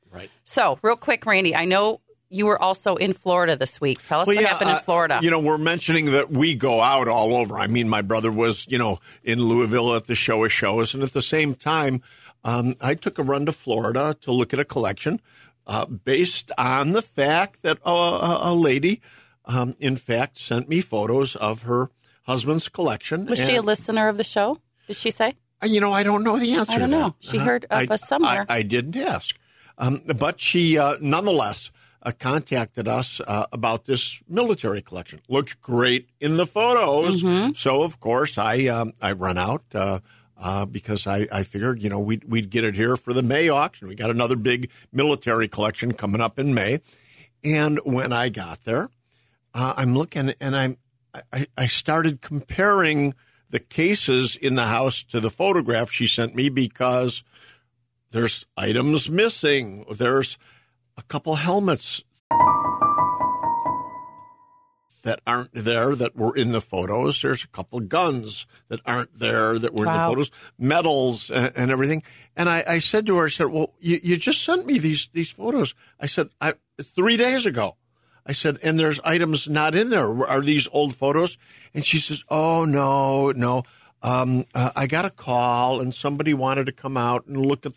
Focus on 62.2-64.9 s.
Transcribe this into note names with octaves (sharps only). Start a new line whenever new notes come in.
A#5
B5
D6
B5
D6
B5
B5
A#5
B5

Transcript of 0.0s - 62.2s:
Right. So real quick, Randy, I know you were also in Florida this week. Tell us Well, what yeah, happened in uh, Florida. You know, we're mentioning that we go out all over. I mean, my brother was, you know, in Louisville at the show of shows, and at the same time, um, I took a run to Florida to look at a collection uh, based on the fact that uh, a, a lady, um, in fact, sent me photos of her husband's collection. was she a listener of the show? Did she say? Uh, You know, I don't know the answer. I don't know. She Uh, heard of I- us somewhere. I, I didn't ask, um, but she uh, nonetheless uh, contacted us uh, about this military collection. Looked great in the photos, Mm-hmm. so of course I um, I run out. Uh, because I, I figured, you know, we'd, we'd get it here for the May auction. We got another big military collection coming up in May. And when I got there, uh, I'm looking and I'm I, I started comparing the cases in the house to the photograph she sent me because there's items missing. There's a couple helmets